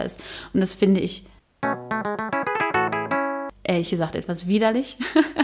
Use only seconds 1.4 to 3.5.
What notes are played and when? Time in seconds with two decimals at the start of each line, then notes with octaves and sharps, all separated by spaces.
1.63 B2 A3 C#4
1.91 A3
2.05 G#3
2.19 A3
2.33 C#4 E4
2.47 G#4 B4
2.55 A4
2.60 E4 G#4
2.74 A2 E3 F#4 A4
2.92 E4 G#4
3.11 C#4 E4